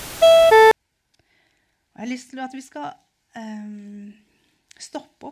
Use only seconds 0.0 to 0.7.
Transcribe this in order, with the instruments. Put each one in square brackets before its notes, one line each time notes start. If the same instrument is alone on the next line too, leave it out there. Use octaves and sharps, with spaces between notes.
[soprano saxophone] E5
A4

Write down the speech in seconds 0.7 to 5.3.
Og jeg har lyst til at vi skal um, stoppe